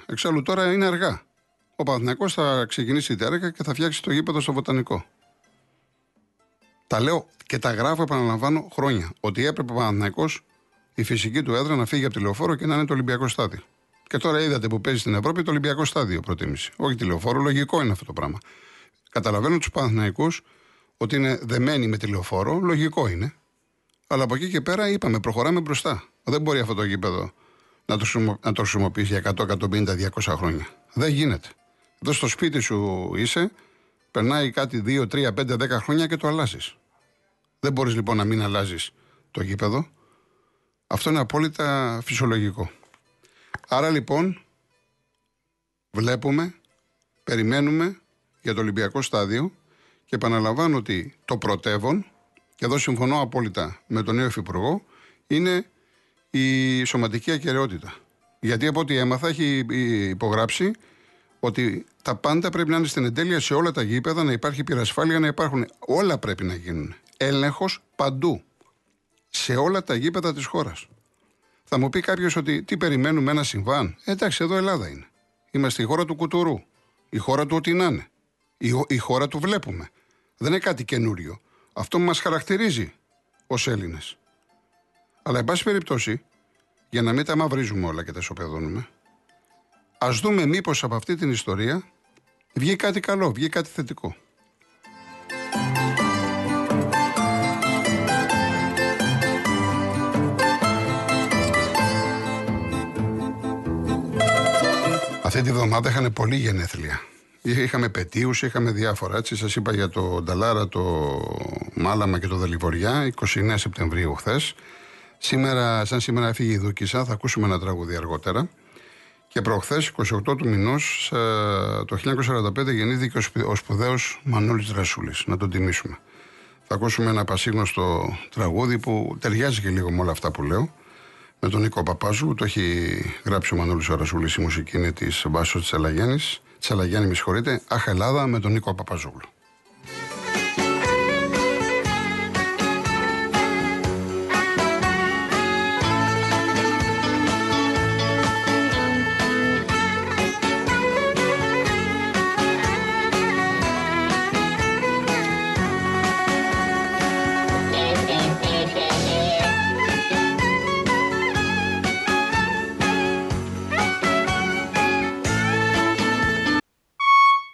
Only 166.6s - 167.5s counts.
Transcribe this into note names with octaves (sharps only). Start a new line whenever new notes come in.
C#6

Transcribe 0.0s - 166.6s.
Εξάλλου τώρα είναι αργά. Ο Παναθηναϊκός θα ξεκινήσει τη έργα και θα φτιάξει το γήπεδο στο Βοτανικό. Τα λέω και τα γράφω, επαναλαμβάνω χρόνια. Ότι έπρεπε ο Παναθηναϊκός η φυσική του έδρα να φύγει από τη λεωφόρο και να είναι το Ολυμπιακό στάδιο. Και τώρα είδατε που παίζει στην Ευρώπη το Ολυμπιακό στάδιο προτίμηση. Όχι τη λεωφόρο, λογικό είναι αυτό το πράγμα. Καταλαβαίνω τους Παναθηναϊκούς ότι είναι δεμένοι με τη λεωφόρο, λογικό είναι. Αλλά από εκεί και πέρα είπαμε, προχωράμε μπροστά. Δεν μπορεί αυτό το γήπεδο να το, να το χρησιμοποιήσει για 100, 150, 200 χρόνια. Δεν γίνεται. Εδώ στο σπίτι σου είσαι, περνάει κάτι 2, 3, 5, 10 χρόνια και το αλλάζεις. Δεν μπορείς λοιπόν να μην αλλάζεις το γήπεδο. Αυτό είναι απόλυτα φυσιολογικό. Άρα λοιπόν, βλέπουμε, περιμένουμε για το Ολυμπιακό στάδιο και επαναλαμβάνω ότι το πρωτεύον και εδώ συμφωνώ απόλυτα με τον νέο Υφυπουργό, είναι η σωματική ακαιρεότητα. Γιατί από ό,τι έμαθα έχει υπογράψει ότι τα πάντα πρέπει να είναι στην εντέλεια σε όλα τα γήπεδα, να υπάρχει πυρασφάλεια, να υπάρχουν. Όλα πρέπει να γίνουν. Έλεγχος παντού. Σε όλα τα γήπεδα της χώρας. Θα μου πει κάποιος ότι τι περιμένουμε ένα συμβάν. Ε, εντάξει, εδώ Ελλάδα είναι. Είμαστε η χώρα του κουτουρού. Η χώρα του ό,τι να είναι. Η, η χώρα του βλέπουμε. Δεν είναι κάτι καινούριο. Αυτό μας χαρακτηρίζει ως Έλληνες. Αλλά, εν πάση περιπτώσει, για να μην τα μαυρίζουμε όλα και τα σοπεδώνουμε, ας δούμε μήπως από αυτή την ιστορία βγει κάτι καλό, βγει κάτι θετικό. Αυτή τη βδομάδα είχαν πολύ γενέθλια. Είχαμε πετίους, είχαμε διάφορα. Έτσι σας είπα για το Νταλάρα, το Μάλαμα και το Δελιβοριά, 29 Σεπτεμβρίου χθες. Σήμερα, σαν σήμερα έφυγε η Δούκησα, θα ακούσουμε ένα τραγούδι αργότερα. Και προχθές, 28 του μηνός, το 1945 γεννήθηκε ο σπουδαίος Μανώλης Ρασούλη. Να τον τιμήσουμε. Θα ακούσουμε ένα πασίγνωστο τραγούδι που ταιριάζει και λίγο με όλα αυτά που λέω. Με τον Νίκο Παπάζου, το έχει γράψει ο Μανώλης ο Ρασούλης, η μουσική είναι της Μπάσο Τσαλαγιάννης. Τσαλαγιάννη, με συγχωρείτε. Αχ, Ελλάδα με τον Νίκο Παπαζόγλου.